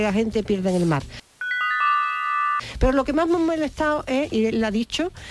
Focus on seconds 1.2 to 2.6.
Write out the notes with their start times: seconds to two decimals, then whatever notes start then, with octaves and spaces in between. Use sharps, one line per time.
1.41 F#6
1.51 B6
1.61 D#6
1.71 A6
1.80 D6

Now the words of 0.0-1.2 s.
la gente pierde en el mar.